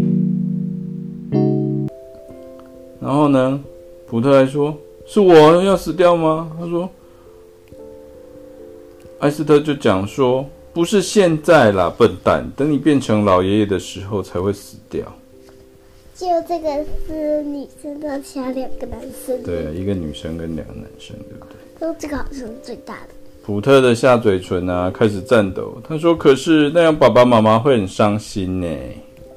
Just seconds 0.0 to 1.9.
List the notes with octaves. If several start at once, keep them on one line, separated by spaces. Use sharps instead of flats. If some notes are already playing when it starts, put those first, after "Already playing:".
Already playing: D#3 F#3 A#3
C#3 G#3 D#4 F#4